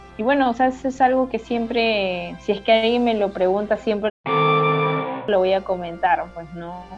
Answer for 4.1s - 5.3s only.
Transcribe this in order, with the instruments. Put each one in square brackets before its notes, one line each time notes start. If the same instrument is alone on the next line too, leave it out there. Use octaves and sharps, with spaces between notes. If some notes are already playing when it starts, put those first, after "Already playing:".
[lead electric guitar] C2 C3 [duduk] D#3 [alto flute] A4 [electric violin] D6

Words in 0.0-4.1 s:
y bueno, o sea, es algo que siempre, si es que alguien me lo pregunta, siempre